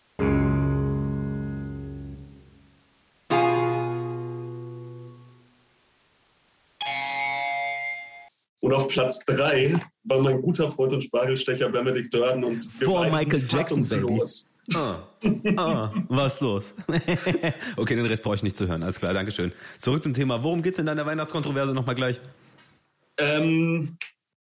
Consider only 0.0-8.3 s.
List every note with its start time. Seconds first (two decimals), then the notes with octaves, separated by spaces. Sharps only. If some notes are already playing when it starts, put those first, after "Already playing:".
0.19 C#2 F#2 G#3
3.30 B2 F4 G#4 F5 G#5
6.82 F5 G#5